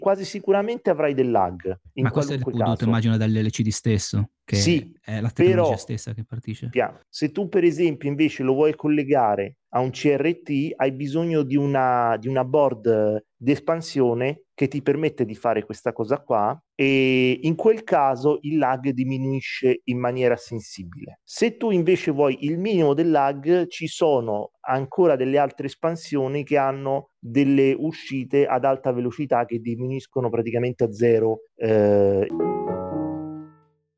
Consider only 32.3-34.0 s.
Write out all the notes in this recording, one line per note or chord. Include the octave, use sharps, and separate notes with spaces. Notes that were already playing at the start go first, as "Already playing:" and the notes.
Already playing: E2
F#3 G#4
F#2 A4
D#3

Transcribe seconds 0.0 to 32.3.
quasi sicuramente avrai del lag. Ma questo è dovuto, caso. immagino, dall'LCD stesso, che Sì, è la tecnologia però- stessa che partisce. Piano. Se tu, per esempio, invece lo vuoi collegare a un CRT, hai bisogno di una, di una board di espansione che ti permette di fare questa cosa qua e in quel caso il lag diminuisce in maniera sensibile. Se tu invece vuoi il minimo del lag, ci sono ancora delle altre espansioni che hanno delle uscite ad alta velocità che diminuiscono praticamente a zero eh,